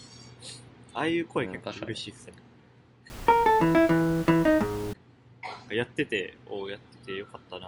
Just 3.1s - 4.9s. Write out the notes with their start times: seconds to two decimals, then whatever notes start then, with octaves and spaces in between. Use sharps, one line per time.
3.28 A#4
3.46 A4
3.61 E3
3.75 E4
3.89 E3
4.28 E3
4.45 D#4
4.61 G#2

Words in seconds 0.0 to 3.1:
ああいう声結構嬉しいっすね。